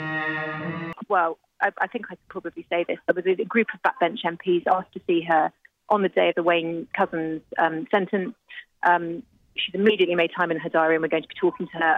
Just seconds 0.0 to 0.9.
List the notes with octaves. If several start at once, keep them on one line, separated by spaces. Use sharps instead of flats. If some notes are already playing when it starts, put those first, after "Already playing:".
Already playing: D#3
E3